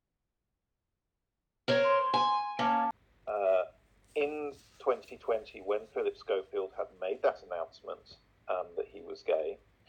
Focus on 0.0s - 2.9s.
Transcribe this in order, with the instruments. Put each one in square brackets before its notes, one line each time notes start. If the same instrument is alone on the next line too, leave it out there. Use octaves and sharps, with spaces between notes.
[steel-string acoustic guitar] A#4 C5 C#5
[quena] C6
[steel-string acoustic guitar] G#5
[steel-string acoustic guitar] A#3 C#4 [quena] A5